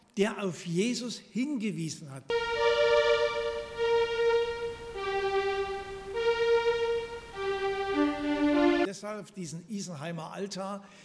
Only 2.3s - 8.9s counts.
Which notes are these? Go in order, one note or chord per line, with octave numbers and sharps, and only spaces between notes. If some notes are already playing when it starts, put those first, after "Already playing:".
Already playing: A#4
D5
A#4
G4
A#4
G4
D4
D4
F4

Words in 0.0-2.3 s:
der auf Jesus hingewiesen hat.